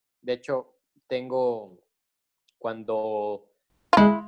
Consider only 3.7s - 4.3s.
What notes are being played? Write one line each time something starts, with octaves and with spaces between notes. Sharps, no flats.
F4
G#3 E4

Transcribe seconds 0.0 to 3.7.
de hecho, tengo cuando